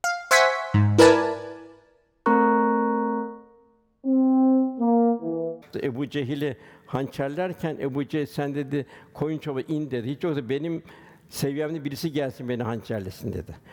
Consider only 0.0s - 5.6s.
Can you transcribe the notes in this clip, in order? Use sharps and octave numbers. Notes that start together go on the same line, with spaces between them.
F5
C5 E5 F#5 G#5 C#6 B6
G#2
E4 A#4 B4 D5 G#5 A5
A3 C4 A#4 A#5 C#6 F#6
C4
A#3
E3